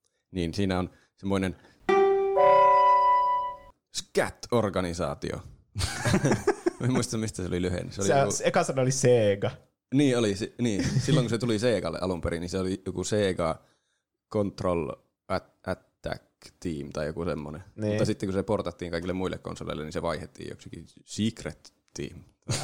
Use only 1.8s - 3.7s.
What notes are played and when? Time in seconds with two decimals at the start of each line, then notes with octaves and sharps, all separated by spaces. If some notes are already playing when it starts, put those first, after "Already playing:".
1.89 G4
2.36 C#5 D5 F#5 B5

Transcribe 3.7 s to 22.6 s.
SCAT-organisaatio. Mä en muista, mistä se oli lyhenne. Se, oli se joku... eka sana oli Sega. Niin oli, niin. silloin kun se tuli Segalle alun perin, niin se oli joku Sega Control Attack Team tai joku semmoinen. Niin. Mutta sitten kun se portattiin kaikille muille konsoleille, niin se vaihdettiin joksikin Secret Team.